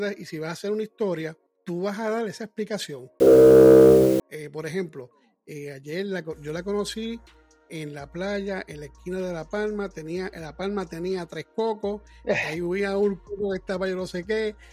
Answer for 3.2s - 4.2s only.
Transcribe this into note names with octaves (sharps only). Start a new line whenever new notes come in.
C2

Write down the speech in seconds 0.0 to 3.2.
y si vas a hacer una historia, tú vas a dar esa explicación.